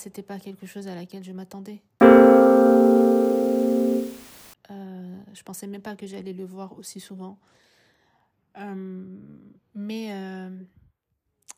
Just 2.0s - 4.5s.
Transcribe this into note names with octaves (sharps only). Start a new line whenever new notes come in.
A#3 C4 G4 A4 A#4 C5